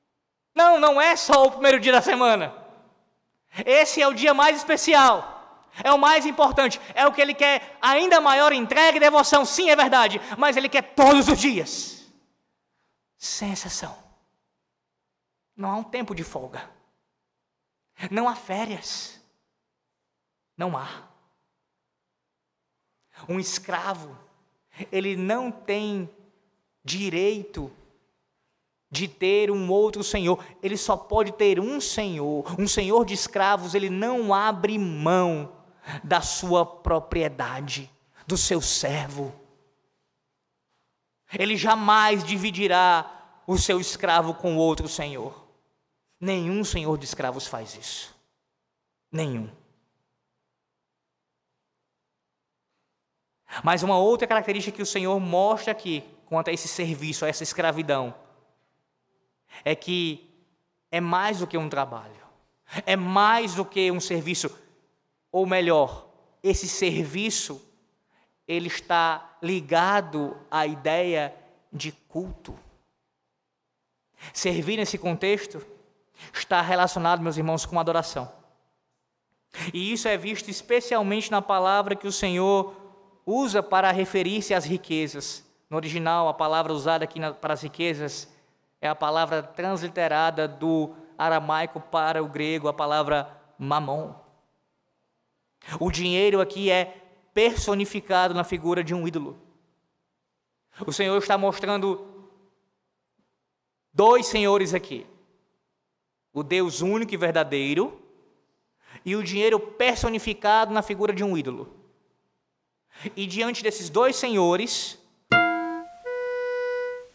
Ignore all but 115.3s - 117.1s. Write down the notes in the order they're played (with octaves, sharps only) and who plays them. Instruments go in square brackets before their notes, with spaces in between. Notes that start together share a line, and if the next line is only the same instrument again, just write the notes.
[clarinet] E4 [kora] F5
[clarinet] B4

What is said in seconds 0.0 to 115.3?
Não, não é só o primeiro dia da semana. Esse é o dia mais especial. É o mais importante. É o que ele quer ainda maior entrega e devoção. Sim, é verdade. Mas ele quer todos os dias. Sem exceção. Não há um tempo de folga. Não há férias. Não há. Um escravo, ele não tem direito de ter um outro senhor. Ele só pode ter um senhor. Um senhor de escravos, ele não abre mão da sua propriedade, do seu servo. Ele jamais dividirá o seu escravo com outro senhor. Nenhum senhor de escravos faz isso. Nenhum. Mas uma outra característica que o Senhor mostra aqui, quanto a esse serviço, a essa escravidão, é que é mais do que um trabalho, é mais do que um serviço, ou melhor, esse serviço, ele está ligado à ideia de culto. Servir nesse contexto está relacionado, meus irmãos, com adoração. E isso é visto especialmente na palavra que o Senhor usa para referir-se às riquezas, No original, a palavra usada aqui para as riquezas é a palavra transliterada do aramaico para o grego, a palavra mamon. O dinheiro aqui é personificado na figura de um ídolo. O Senhor está mostrando dois senhores aqui: o Deus único e verdadeiro e o dinheiro personificado na figura de um ídolo. E diante desses dois senhores,